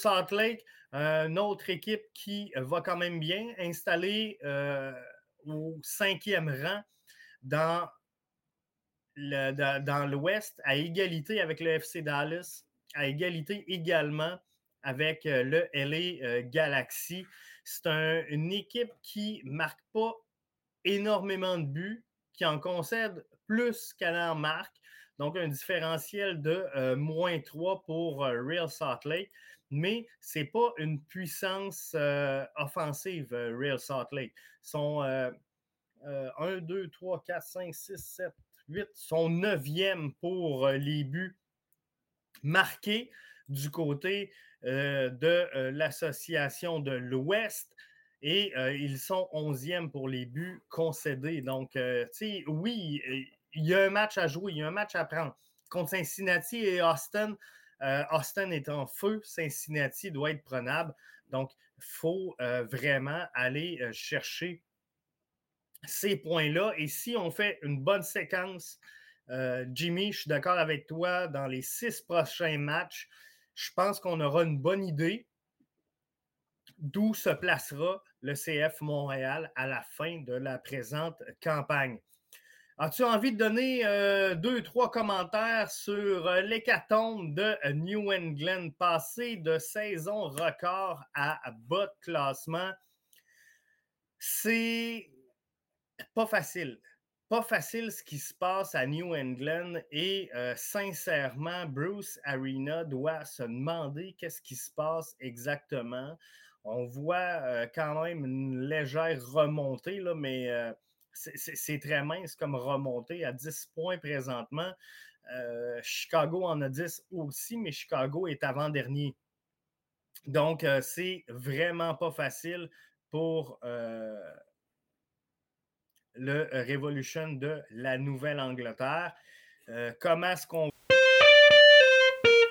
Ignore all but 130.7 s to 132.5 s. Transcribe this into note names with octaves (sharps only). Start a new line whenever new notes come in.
C5
D5
D5
C5
A#4